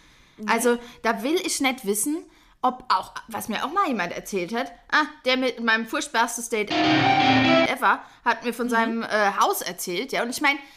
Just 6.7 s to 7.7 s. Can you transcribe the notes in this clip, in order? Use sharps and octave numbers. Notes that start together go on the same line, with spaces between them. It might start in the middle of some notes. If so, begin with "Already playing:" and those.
D#4 F4
C#3 G4
F#5 G5
D3 C4
E4 E5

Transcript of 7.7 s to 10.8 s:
ever hat mir von mhm. seinem äh, Haus erzählt, ja. Und ich meine,